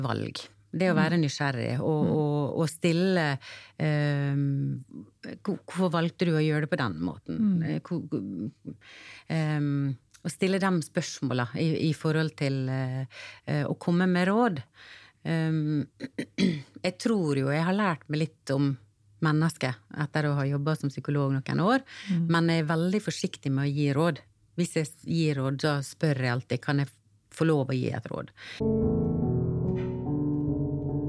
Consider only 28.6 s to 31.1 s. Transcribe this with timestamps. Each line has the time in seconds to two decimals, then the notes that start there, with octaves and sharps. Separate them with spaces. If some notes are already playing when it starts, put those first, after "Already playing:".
Already playing: F#1 A3 A4
28.81 E2
29.22 B2
29.64 F#3
30.06 D3
30.47 F#1
30.89 D3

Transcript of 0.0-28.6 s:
valg. Det å være nysgjerrig og, og, og stille um, Hvorfor valgte du å gjøre det på den måten? Mm. hvor- ehm, å stille dem spørsmåla i, i forhold til uh, å komme med råd. Ehm, jeg tror jo jeg har lært meg litt om mennesket etter å ha jobba som psykolog noen år, men jeg er veldig forsiktig med å gi råd. Hvis jeg gir råd, så spør jeg alltid kan jeg få lov å gi et råd.